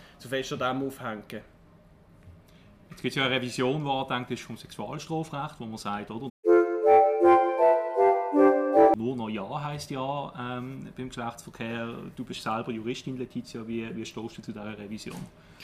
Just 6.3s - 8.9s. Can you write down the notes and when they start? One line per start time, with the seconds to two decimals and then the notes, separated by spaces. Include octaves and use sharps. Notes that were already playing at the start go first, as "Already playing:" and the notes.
6.44 F4 A4 C5
6.82 A4 D5 G5
7.19 F4 C5 G5 C6
7.57 B4 E5 A5
7.96 G4 B4 F5 A5
8.34 D4 G4 C5
8.73 E4 A4 D5 G5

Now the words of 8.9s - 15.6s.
nur noch Ja heisst Ja ähm, beim Geschlechtsverkehr. Du bist selber Juristin, Letizia. Wie, wie stehst du zu dieser Revision?